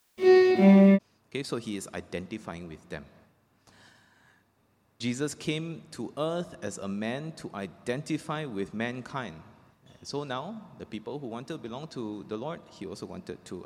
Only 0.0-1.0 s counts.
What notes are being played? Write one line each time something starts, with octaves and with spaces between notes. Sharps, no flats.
F#4
G3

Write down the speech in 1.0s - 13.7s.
Okay, so he is identifying with them. Jesus came to earth as a man to identify with mankind. So now, the people who wanted to belong to the Lord, he also wanted to